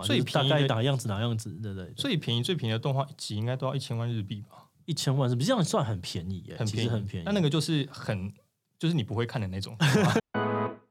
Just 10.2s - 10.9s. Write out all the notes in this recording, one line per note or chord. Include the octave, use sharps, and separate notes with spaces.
A2 G#3 B3 F#5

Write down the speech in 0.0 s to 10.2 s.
最便宜大概哪样子哪样子，对不对？最便宜最便宜的动画一集应该都要一千万日币吧？一千万是不是这样算很便宜耶？很便宜，很便宜。那那个就是很就是你不会看的那种，